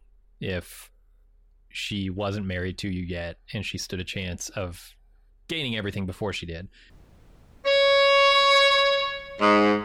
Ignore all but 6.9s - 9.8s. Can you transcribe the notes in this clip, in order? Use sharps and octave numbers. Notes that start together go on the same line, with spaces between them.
C#5
G#2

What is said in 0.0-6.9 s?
if she wasn't married to you yet and she stood a chance of gaining everything before she did.